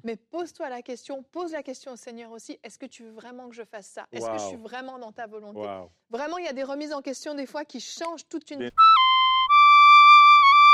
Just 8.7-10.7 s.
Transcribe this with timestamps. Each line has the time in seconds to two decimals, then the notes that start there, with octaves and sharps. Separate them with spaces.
8.78 E6
8.97 C6
9.49 D6
10.43 C#6
10.52 D6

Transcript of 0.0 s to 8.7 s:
Mais pose-toi la question, pose la question au Seigneur aussi, est-ce que tu veux vraiment que je fasse ça? Est-ce que je suis vraiment dans ta volonté? Wow. Vraiment, il y a des remises en question des fois qui changent toute une Bien